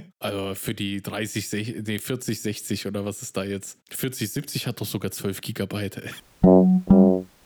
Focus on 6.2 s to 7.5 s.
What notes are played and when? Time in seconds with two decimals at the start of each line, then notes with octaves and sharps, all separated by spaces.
6.44 F#2 F#3
6.90 F#2 G3